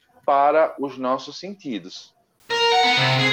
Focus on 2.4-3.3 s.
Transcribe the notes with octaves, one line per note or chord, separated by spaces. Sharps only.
A#4
F#5
B3
C3
G#4